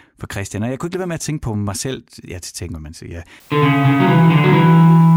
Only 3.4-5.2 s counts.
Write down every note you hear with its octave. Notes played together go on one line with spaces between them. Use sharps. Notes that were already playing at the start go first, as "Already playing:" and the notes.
D3
C#3
C#3
F#3
E3
D3
F#3
E3